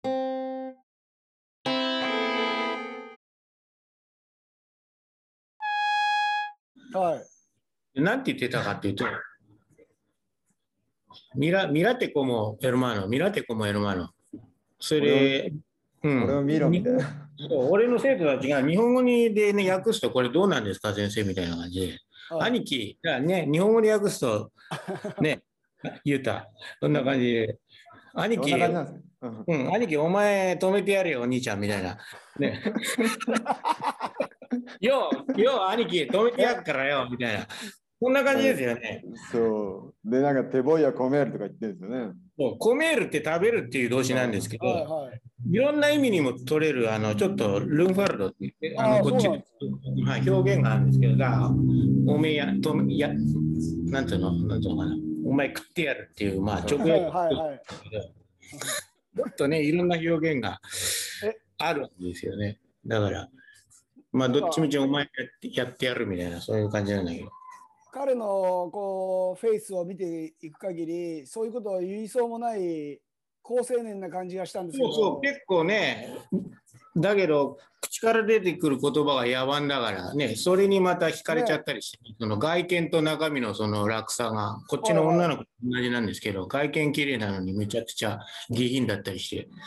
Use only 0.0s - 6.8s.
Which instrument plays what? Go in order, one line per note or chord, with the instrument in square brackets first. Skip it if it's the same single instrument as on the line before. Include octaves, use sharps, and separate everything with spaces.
[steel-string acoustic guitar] C4
[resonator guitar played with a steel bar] C4 [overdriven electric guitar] E4
[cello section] A#3 B3 A4 [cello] G#4 G5
[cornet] G#5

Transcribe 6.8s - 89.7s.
はい。なんて言ってたかっていうと、ミラミラテコもエルマーノ、ミラテコもエルマーノ。それで、うんこれを見ろみたいな。そう俺の生徒たちが日本語にで、ね、訳すとこれどうなんですか先生みたいな感じで。はい兄貴、じゃあね、日本語に訳すと、ね、言うた。そんな感じで。兄貴うんうん、兄貴、お前止めてやれよ、お兄ちゃんみたいな。ね。よう、よう、兄貴、止めてやるからよ、みたいな。こんな感じですよね。そう。で、なんか手ボイやコメールとか言ってるんですよね。もう、コメールって食べるっていう動詞なんですけど、はいはい。いろんな意味にも取れる、あの、ちょっとルンファルドって言って、あの、こっちはい、表現があるんですけど、が、おめえや、とめや、なんていうの、なんていうのかな、お前食ってやるっていう、まあ、直はい訳はいはい。もっとね、いろんな表現がえ？あるんですよね。だから、まあ、どっちみちお前やってやってやるみたいな、そういう感じなんだけど。彼のこうフェイスを見ていく限り、そういうことを言いそうもない高青年な感じがしたんですけど。そうそう、結構ね、だけど、口から出てくる言葉が野蛮だからね、それにまた惹かれちゃったりして、その外見と中身のその落差が、こっちの女の子と同じなんですけど、外見綺麗なのにめちゃくちゃ下品だったりして、